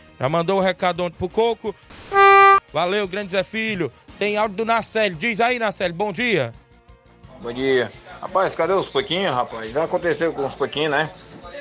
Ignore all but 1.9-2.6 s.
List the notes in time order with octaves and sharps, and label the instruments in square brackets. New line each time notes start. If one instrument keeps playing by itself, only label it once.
[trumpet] G4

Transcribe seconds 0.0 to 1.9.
Já mandou o recado ontem pro Coco.